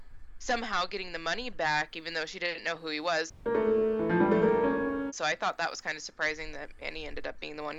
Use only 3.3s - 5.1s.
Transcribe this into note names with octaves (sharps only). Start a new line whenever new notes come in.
A#3
A3
E3
F3
G3
A3
A#3
C#4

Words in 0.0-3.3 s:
somehow getting the money back, even though she didn't know who he was.